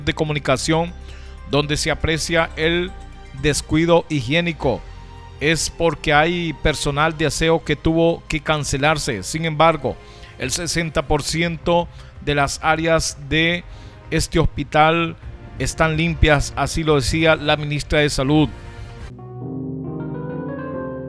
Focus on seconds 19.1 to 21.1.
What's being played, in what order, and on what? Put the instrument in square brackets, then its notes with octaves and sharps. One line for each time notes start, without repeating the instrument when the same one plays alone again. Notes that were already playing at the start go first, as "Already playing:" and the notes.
Already playing: [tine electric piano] C2 B2
F#4
F2 C3 D#3
C#2 C3 D#3 F4
A#4
B4
F2 D3 F3 B4
C#5
C5
D2 C3 F3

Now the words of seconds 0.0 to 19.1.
de comunicación donde se aprecia el descuido higiénico es porque hay personal de aseo que tuvo que cancelarse. Sin embargo, el 60% de las áreas de este hospital están limpias, así lo decía la ministra de Salud.